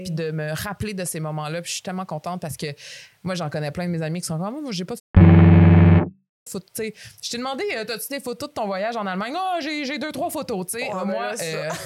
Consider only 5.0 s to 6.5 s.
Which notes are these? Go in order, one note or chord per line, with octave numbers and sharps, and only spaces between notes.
F#2 E3